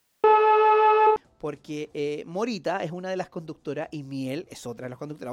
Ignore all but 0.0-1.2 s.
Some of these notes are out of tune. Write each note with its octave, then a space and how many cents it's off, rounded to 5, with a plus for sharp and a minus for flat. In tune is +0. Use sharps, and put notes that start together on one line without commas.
A4 -40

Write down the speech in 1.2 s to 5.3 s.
Porque Morita es una de las conductoras y Miel es otra de las conductoras.